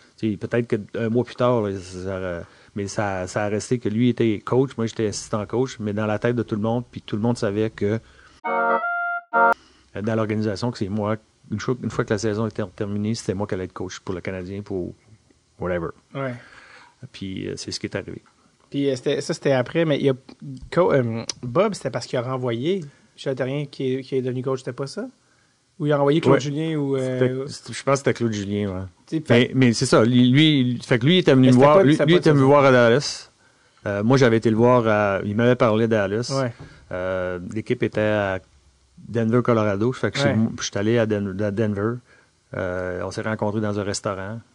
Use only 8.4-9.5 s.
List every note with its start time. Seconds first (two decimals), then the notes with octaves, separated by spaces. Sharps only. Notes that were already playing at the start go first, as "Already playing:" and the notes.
8.44 F#3 A#3 D#4 F#5
8.57 F5
8.69 E5
8.82 F5
9.33 F#3 A#3 D#4 F5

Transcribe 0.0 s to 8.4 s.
tu sais, peut-être qu'un mois plus tard, là, ça aurait- mais ça, ça a resté que lui était coach, moi j'étais assistant coach, mais dans la tête de tout le monde, puis tout le monde savait que